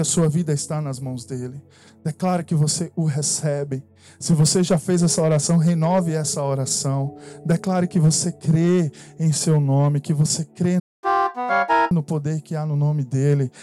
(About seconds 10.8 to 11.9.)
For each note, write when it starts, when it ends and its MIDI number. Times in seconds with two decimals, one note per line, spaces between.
11.04 11.26 65
11.04 11.26 67
11.36 11.49 59
11.49 11.62 55
11.49 11.62 73
11.49 11.62 77
11.69 11.85 64
11.69 11.85 70
11.69 11.85 80
11.69 11.85 82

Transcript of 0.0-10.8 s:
a sua vida está nas mãos dele. Declare que você o recebe. Se você já fez essa oração, renove essa oração. Declare que você crê em seu nome, que você crê